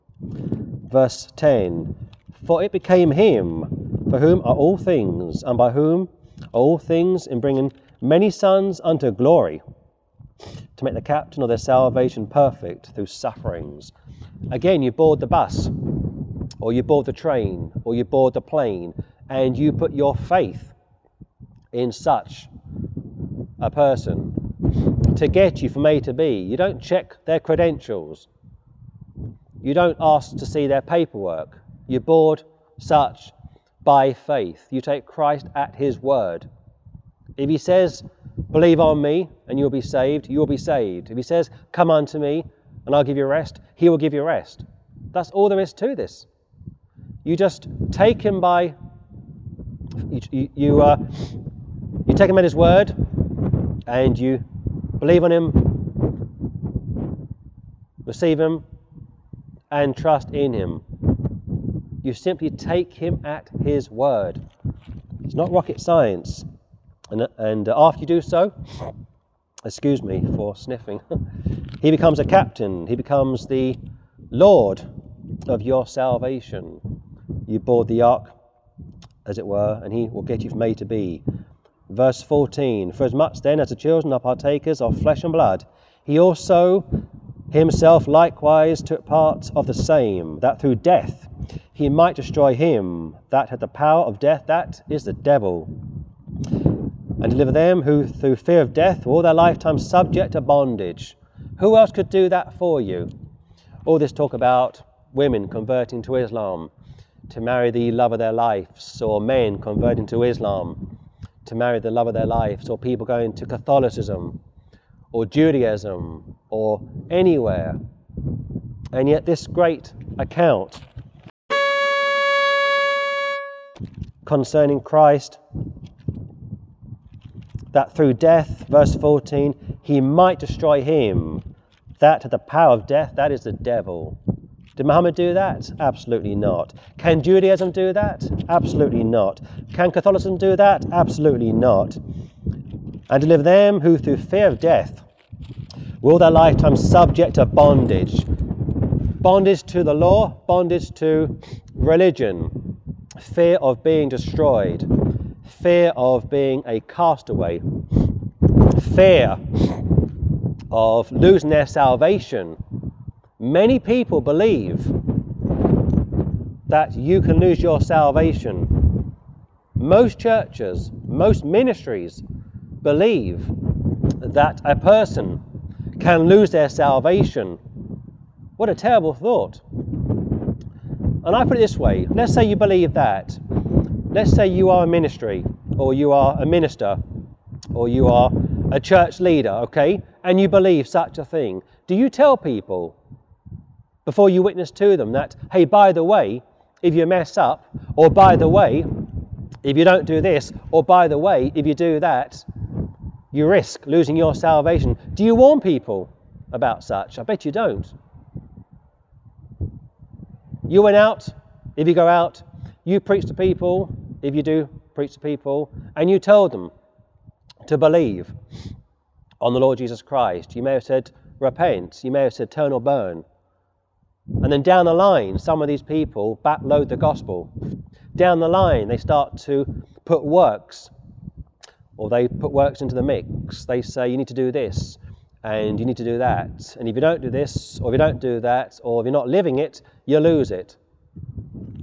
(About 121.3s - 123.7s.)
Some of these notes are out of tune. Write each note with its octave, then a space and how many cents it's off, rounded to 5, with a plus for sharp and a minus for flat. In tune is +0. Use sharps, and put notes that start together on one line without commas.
C#5 +20